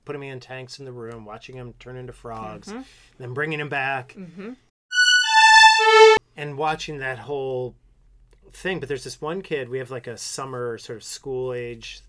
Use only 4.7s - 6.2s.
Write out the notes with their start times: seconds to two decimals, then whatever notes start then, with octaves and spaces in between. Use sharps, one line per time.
4.89 F#6
5.21 A5
5.77 A4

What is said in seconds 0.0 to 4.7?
putting them in tanks in the room watching them turn into frogs then bringing them back Mm-hmm.